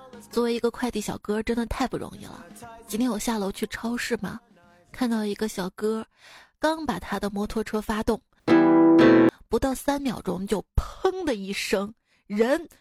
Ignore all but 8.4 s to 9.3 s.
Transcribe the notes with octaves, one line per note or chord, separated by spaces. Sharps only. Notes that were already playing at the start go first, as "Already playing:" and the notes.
E3 G3 B3 E4
B2 A3 C4